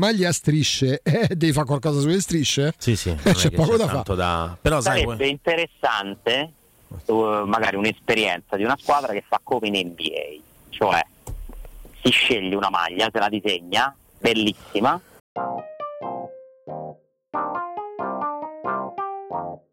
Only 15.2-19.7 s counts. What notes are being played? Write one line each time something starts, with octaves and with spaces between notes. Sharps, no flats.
C2 A#2 F3 C4 F5
D#5
D5
C2 A#2 F3 C4 C5
D#2 D#3 G3 C4
D#2 D#3 G3 C4 D4
F4
G#4
C2 C3 G3 F4
D4
D#4
C2 C3 G3 F4
G4
F2 D#3 A#3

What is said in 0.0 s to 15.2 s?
maglia strisce, eh, devi fare qualcosa sulle strisce? Sì, sì, Eh, è c'è che poco da tanto da- Però sai, Sarebbe interessante uh, magari un'esperienza di una squadra che fa come in NBA, cioè si sceglie una maglia, se la disegna, bellissima,